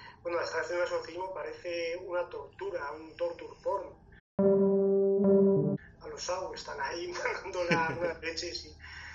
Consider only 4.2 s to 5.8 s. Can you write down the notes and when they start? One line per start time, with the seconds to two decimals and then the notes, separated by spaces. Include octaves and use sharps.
4.39 G3
5.18 G#3
5.24 G3
5.56 D3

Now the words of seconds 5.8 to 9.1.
a los aguas, están ahí mandándola unas leches y